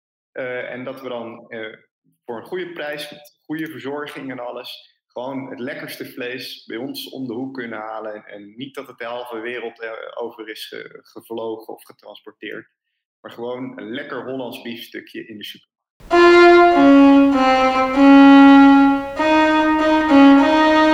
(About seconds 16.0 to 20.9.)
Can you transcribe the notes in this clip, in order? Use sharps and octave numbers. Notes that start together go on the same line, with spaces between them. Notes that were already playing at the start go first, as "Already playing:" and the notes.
F4
C#4
C4
C#4
D#4
D#4
C#4
D#4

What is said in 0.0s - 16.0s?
en dat we dan voor een goede prijs, met goede verzorging en alles, gewoon het lekkerste vlees bij ons om de hoek kunnen halen. En, en niet dat het de halve wereld over is ge, gevlogen of getransporteerd. Maar gewoon een lekker Hollands biefstukje in de supermarkt.